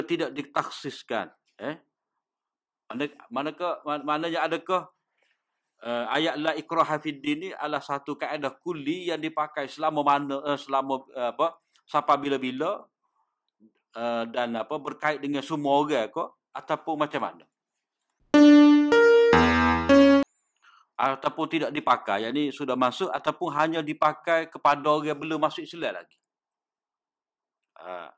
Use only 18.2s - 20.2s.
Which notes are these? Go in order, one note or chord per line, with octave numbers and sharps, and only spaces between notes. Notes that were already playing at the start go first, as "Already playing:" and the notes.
D4
A#4
E2
C#4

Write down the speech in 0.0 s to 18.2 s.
tidak ditaksiskan eh? Mana, manakah maknanya adakah uh, ayat la ikraha fid din ni adalah satu kaedah kulli yang dipakai selama mana uh, selama uh, apa sampai bila-bila uh, dan apa berkait dengan semua orang ke ataupun macam mana?